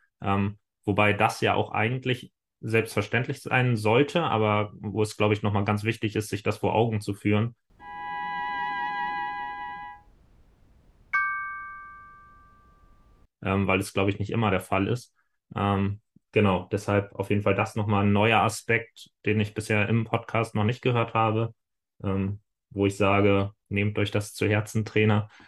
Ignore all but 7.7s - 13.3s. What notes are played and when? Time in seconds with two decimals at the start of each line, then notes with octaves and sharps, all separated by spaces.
7.84 G#5 B5
11.13 D6 G6 C#7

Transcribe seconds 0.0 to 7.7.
Ähm, wobei das ja auch eigentlich selbstverständlich sein sollte, aber wo es, glaube ich, nochmal ganz wichtig ist, sich das vor Augen zu führen,